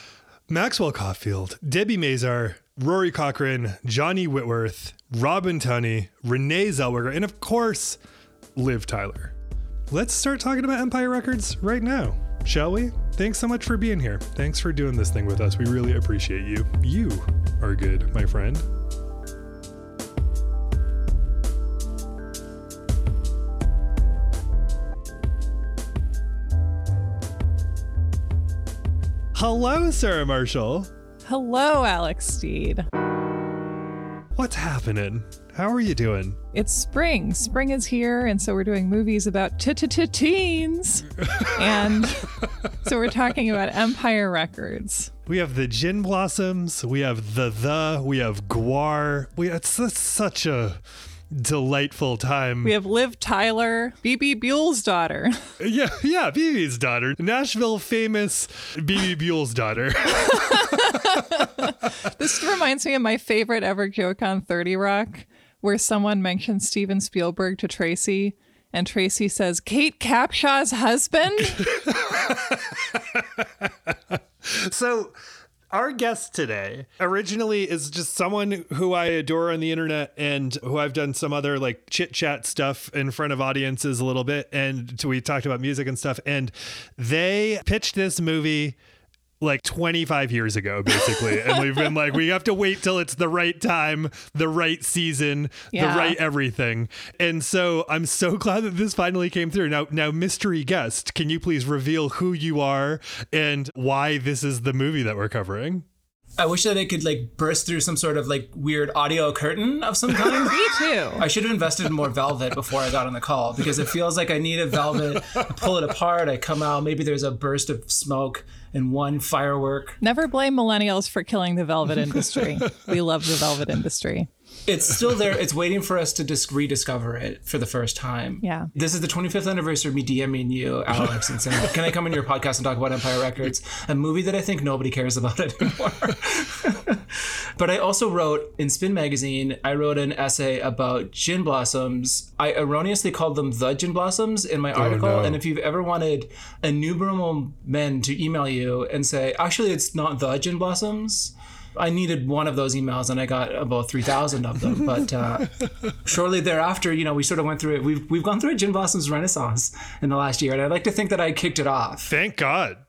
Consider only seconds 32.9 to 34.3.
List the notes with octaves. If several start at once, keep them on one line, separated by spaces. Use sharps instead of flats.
G2 D#3 F#4 B5 F#6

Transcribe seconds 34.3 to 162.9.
What's happening? How are you doing? It's spring. Spring is here, and so we're doing movies about teens. and so we're talking about Empire Records. We have the Gin Blossoms. We have the the. We have Gwar. We it's, it's such a delightful time. We have Liv Tyler, Bebe Buell's daughter. Yeah, yeah, Bebe's daughter. Nashville famous Bebe Buell's daughter. this reminds me of my favorite ever joke on 30 Rock, where someone mentions Steven Spielberg to Tracy, and Tracy says, Kate Capshaw's husband? so our guest today originally is just someone who I adore on the internet and who I've done some other like chit chat stuff in front of audiences a little bit. And we talked about music and stuff. And they pitched this movie like 25 years ago, basically. and we've been like, we have to wait till it's the right time, the right season, Yeah. the right everything. And so I'm so glad that this finally came through. Now, now, mystery guest, can you please reveal who you are and why this is the movie that we're covering? I wish that I could like burst through some sort of like weird audio curtain of some kind. Me too. I should have invested in more velvet before I got on the call because it feels like I need a velvet. I pull it apart, I come out, maybe there's a burst of smoke and one firework. Never blame millennials for killing the velvet industry. we love the velvet industry. It's still there. It's waiting for us to just rediscover it for the first time. Yeah. This is the 25th anniversary of me DMing you, Alex, and saying, "Can I come on your podcast and talk about Empire Records, a movie that I think nobody cares about anymore?" but I also wrote in Spin Magazine. I wrote an essay about gin blossoms. I erroneously called them the gin blossoms in my oh, article. no. And if you've ever wanted innumerable men to email you and say, "Actually, it's not the gin blossoms." I needed one of those emails and I got about 3,000 of them. But uh, shortly thereafter, you know, we sort of went through it. We've, we've gone through a Gin Blossoms renaissance in the last year. And I'd like to think that I kicked it off. Thank God.